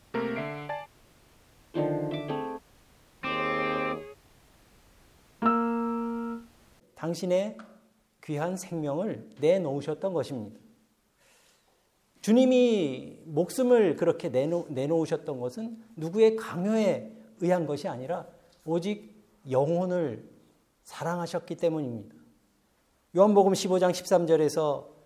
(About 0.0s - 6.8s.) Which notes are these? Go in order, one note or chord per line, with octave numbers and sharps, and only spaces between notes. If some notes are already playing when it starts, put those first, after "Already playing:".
C3 A3 A#3 C4 A#4
D3 E5 C7 D7
D5 G#5 A5 A6
D3 D#3 F3 C5
E5 D6
A3 C4 G#4
D#2 C4 G#4 C#5 D6
A#3 E6